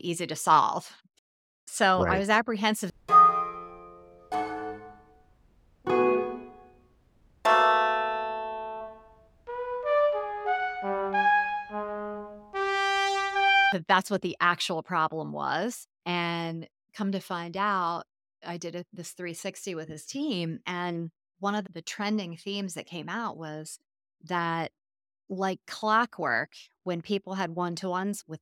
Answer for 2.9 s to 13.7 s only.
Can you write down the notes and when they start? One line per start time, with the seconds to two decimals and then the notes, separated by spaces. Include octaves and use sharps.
3.08 F3 G#4 A4 D#5 G5
4.32 G#2 A4 F#5
5.87 A3 B3 F#4 G#4
7.45 B2 A3 A#3
9.48 B4
9.84 D5
10.14 G#4
10.46 F#5
10.83 G3
11.14 G#5
11.72 G#3
12.55 G4
13.35 G5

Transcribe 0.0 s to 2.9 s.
easy to solve. So right. I was apprehensive